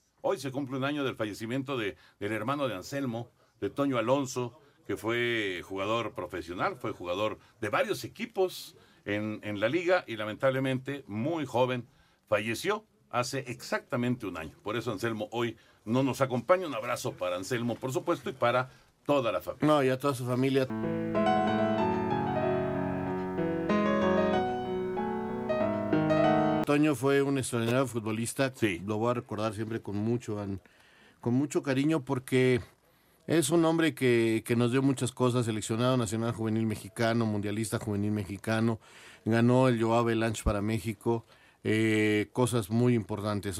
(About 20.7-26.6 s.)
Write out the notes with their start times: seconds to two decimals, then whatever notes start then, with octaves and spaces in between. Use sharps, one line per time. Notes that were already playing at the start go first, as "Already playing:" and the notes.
Already playing: A2
20.83 E3
21.15 G#3 E5
21.26 F#5
21.37 E5
21.47 A2 F#5
21.58 E5
21.78 F#2 A5
21.94 A5
22.10 C#3 G#5
22.27 F#5
22.36 D#5
22.42 F#3 E5
22.74 F#2
23.06 F#2
23.38 E3
23.69 G#3 D#5
23.86 C#5
24.01 F#2 C#5
24.17 D#5
24.33 B2 F#5
24.65 F#3
24.97 A3 G#5
25.29 B2
25.49 D#5
25.60 G#2 E5
25.93 D#3
26.10 D#5
26.17 E5
26.24 A3 F#5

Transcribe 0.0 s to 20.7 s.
hoy se cumple un año del fallecimiento de, del hermano de Anselmo, de Toño Alonso, que fue jugador profesional, fue jugador de varios equipos en, en la liga y lamentablemente muy joven falleció hace exactamente un año. Por eso Anselmo hoy no nos acompaña. Un abrazo para Anselmo, por supuesto, y para toda la familia. No, y a toda su familia.